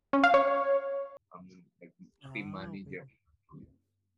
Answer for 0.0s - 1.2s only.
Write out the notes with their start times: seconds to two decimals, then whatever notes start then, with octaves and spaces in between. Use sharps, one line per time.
0.13 C#4
0.24 F5
0.34 C#5